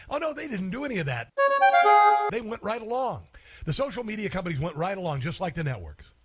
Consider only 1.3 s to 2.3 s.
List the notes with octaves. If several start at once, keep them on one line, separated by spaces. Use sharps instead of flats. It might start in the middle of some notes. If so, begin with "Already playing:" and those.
C#5
C#5
G5
F5
G#4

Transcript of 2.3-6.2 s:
They went right along. The social media companies went right along, just like the networks.